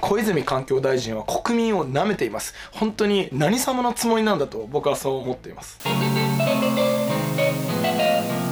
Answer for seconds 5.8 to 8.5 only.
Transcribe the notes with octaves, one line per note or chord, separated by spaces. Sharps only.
C#3 F#3 A3 G#4 A#4
G4 A4
G4 A4
E5
C3 E3 A3 C4 C#5 D#5
C5 D5
C5 D5
C3 D#3 G#3 C4
C#5 D#5
A2 F3 G#3 B3
E5 F#5
D#5 F5
C3 F3 A#3